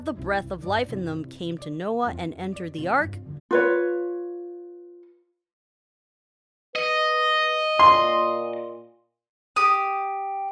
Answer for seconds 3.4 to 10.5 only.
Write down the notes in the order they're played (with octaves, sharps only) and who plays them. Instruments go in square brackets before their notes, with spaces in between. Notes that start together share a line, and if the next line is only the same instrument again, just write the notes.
[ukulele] F4 B4 C#5
[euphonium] B4 [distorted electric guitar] D#5
[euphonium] A#2 [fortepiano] C6
[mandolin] G4 D#6